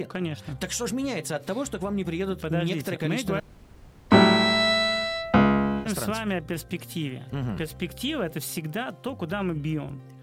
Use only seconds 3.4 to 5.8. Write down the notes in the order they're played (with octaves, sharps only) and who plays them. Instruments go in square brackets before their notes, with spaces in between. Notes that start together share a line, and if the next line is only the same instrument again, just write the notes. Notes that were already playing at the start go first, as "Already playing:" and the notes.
[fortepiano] A2 F#3 G3 [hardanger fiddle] E5
[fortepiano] C#2